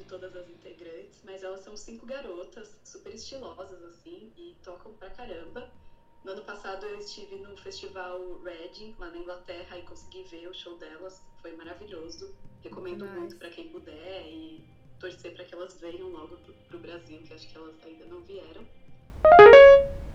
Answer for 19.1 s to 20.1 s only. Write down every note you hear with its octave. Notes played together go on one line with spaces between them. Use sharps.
D#5
F5
G#4
A#4
C#5